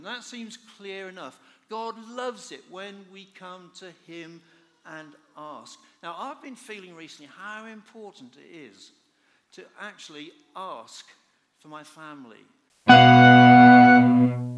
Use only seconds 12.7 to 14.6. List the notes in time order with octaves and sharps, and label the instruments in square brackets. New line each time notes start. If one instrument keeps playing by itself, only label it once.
[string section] B2 [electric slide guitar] B3 F5 [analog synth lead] F#5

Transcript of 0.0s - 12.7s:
That seems clear enough. God loves it when we come to him and ask. Now, I've been feeling recently how important it is to actually ask for my family,